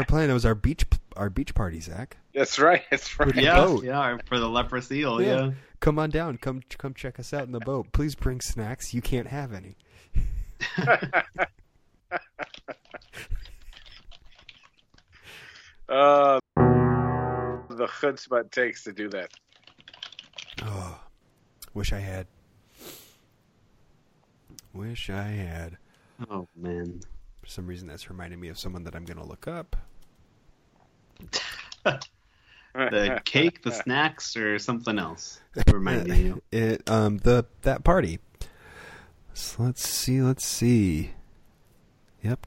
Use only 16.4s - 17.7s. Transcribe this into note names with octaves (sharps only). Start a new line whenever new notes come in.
D#2 B2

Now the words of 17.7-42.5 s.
the chutzpah it takes to do that. Oh, wish I had. Wish I had. Oh man. For some reason, that's reminding me of someone that I'm going to look up. The cake, the snacks, or something else reminding you. It um the that party. So let's see. Let's see. Yep,